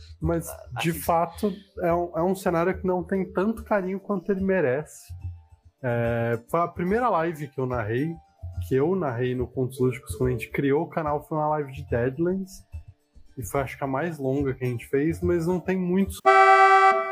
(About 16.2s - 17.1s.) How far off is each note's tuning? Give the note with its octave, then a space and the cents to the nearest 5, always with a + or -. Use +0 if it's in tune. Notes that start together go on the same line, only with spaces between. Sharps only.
G4 -20 E5 +0 G5 -40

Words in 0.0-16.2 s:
Mas, de fato, é um, é um cenário que não tem tanto carinho quanto ele merece. É, foi a primeira live que eu narrei, que eu narrei no Contos Lúdicos quando a gente criou o canal, foi uma live de Deadlands e foi acho que a mais longa que a gente fez, mas não tem muitos